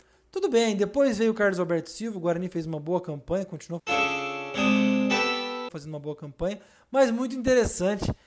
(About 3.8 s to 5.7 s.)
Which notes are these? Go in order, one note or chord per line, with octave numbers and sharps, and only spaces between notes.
C#3 D4 F4 A4
C3 G#3 D4 D#6
B3 G4 A4 B4 A5 B5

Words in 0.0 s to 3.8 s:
Tudo bem, depois veio o Carlos Alberto Silva, o Guarani fez uma boa campanha, continuou